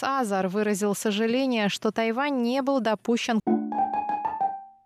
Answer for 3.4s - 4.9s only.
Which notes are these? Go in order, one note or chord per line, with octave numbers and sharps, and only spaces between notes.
A3 D4 F4 F#5
G#5
G5
G#5
G#5
A5
G5